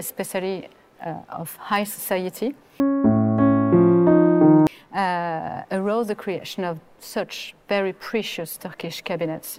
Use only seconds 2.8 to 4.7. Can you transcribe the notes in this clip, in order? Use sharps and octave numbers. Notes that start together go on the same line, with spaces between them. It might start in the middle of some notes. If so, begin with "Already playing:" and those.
Already playing: C#4
A2
C#4
F3
D#4
D#3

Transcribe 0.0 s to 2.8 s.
especially uh, of high society,